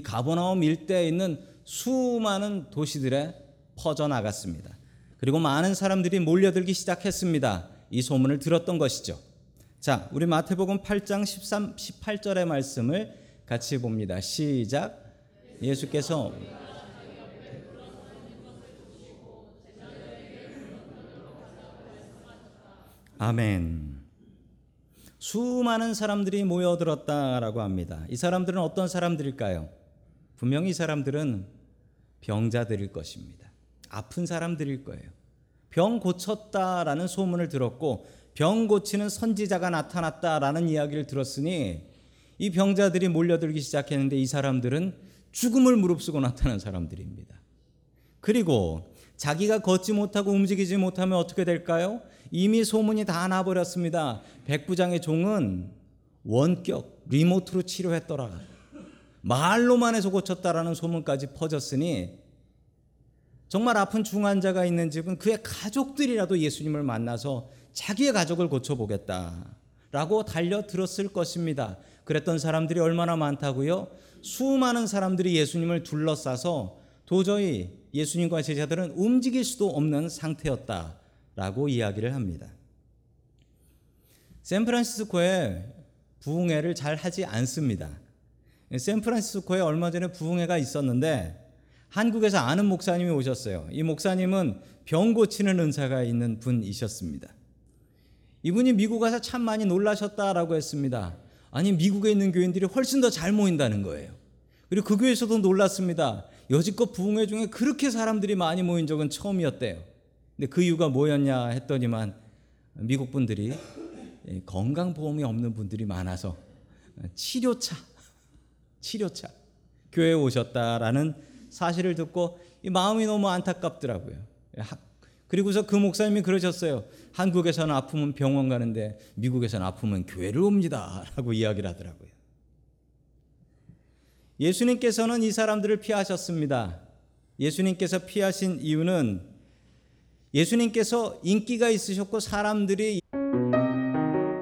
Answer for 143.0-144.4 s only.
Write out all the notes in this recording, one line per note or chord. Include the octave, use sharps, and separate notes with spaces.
C#4
B2
C3 D#5
C3
D#3
F#3